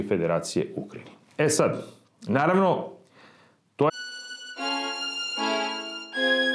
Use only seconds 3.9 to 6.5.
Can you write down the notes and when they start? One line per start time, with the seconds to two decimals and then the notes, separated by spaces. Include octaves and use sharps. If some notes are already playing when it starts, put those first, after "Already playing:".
Already playing: F#6
4.56 C#4 F4 A4 F6
5.36 A3 C#4 E4 G#4
6.15 C4 F4 G#4 G#6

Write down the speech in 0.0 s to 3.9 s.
federacije Ukrajini. E sad, Naravno, To